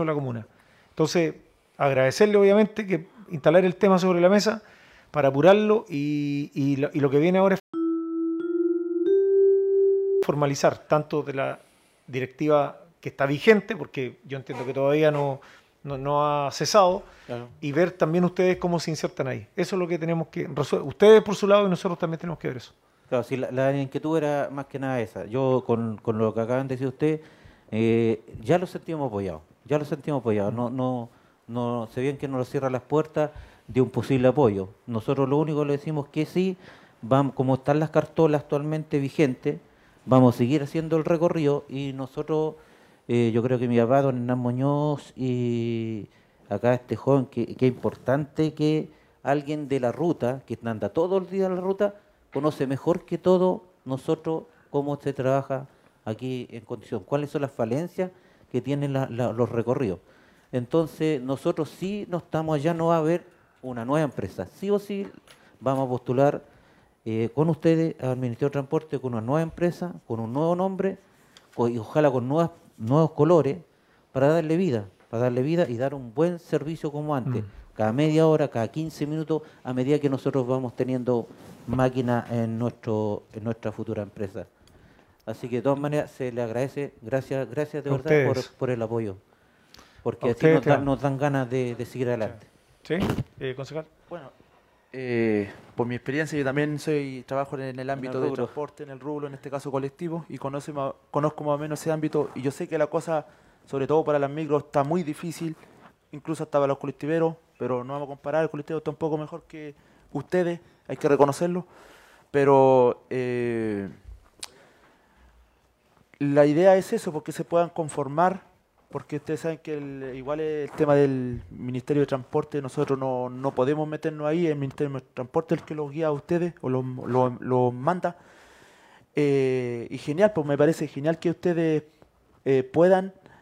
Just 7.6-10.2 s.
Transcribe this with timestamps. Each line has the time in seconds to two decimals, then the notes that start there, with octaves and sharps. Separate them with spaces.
7.74 E4
8.40 F4
9.06 G4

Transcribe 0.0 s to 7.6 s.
de la comuna. Entonces, agradecerle obviamente que instalar el tema sobre la mesa para apurarlo y, y lo, y lo que viene ahora es